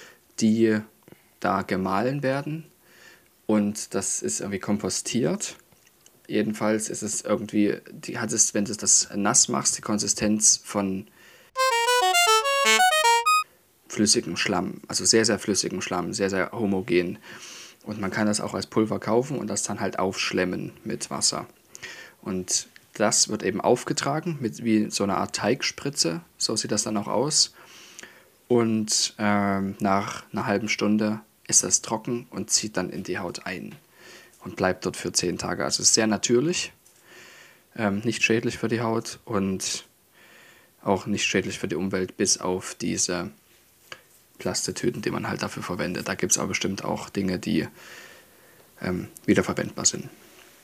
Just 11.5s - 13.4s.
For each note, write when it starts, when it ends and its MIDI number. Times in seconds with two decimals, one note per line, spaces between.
11.58 11.70 72
11.71 11.85 70
11.87 12.00 71
12.01 12.12 66
12.13 12.26 77
12.27 12.38 69
12.44 12.64 73
12.65 12.78 57
12.79 12.88 78
12.91 13.02 75
13.04 13.18 70
13.26 13.39 87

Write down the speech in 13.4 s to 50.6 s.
flüssigem Schlamm, also sehr, sehr flüssigem Schlamm, sehr, sehr homogen. Und man kann das auch als Pulver kaufen und das dann halt aufschlemmen mit Wasser. Und das wird eben aufgetragen mit wie so einer Art Teigspritze, so sieht das dann auch aus. Und ähm, nach einer halben Stunde ist das trocken und zieht dann in die Haut ein und bleibt dort für zehn Tage. Also ist sehr natürlich, ähm, nicht schädlich für die Haut und auch nicht schädlich für die Umwelt, bis auf diese Plastetüten, die man halt dafür verwendet. Da gibt es aber bestimmt auch Dinge, die ähm, wiederverwendbar sind.